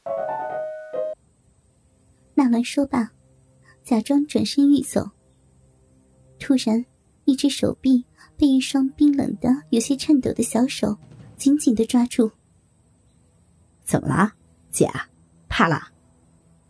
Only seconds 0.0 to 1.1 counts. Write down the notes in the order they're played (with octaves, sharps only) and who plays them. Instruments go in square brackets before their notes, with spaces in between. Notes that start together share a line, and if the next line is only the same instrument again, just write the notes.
[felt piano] C#5 E5
D#5 F#5
F#5 A5
D#5 F#5
D#5 F#5
C5 D#5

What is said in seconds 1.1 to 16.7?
纳兰说罢，假装转身欲走。突然，一只手臂被一双冰冷的、有些颤抖的小手紧紧的抓住。怎么了，姐？怕了？